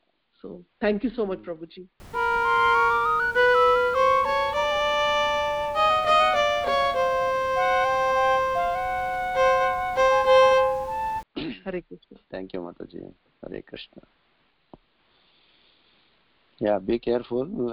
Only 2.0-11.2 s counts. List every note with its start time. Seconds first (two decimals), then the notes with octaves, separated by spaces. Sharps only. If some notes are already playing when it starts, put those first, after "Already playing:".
2.15 A#4 B5
2.45 C6
2.75 C#6
2.90 D6
3.05 D#6
3.20 F#6
3.34 B4 F#6
3.54 E6
3.75 F6
3.95 C5 C#6
4.25 C#5 A5
4.55 D5 A#5
4.63 A5
4.71 G#5
4.80 A5
5.75 D#5 G#5
5.90 F#5
6.05 D#5 F5
6.20 F#5
6.35 D5 F5
6.65 C#5
6.96 C5
7.56 F#5
7.85 G5
8.15 G5
8.55 F5
8.75 F#5
9.35 C5
9.96 C5 G5
10.10 G#5
10.26 C5 G#5
10.41 G#5
10.56 G#5
10.86 A5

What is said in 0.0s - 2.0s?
So thank you so much prabhuji.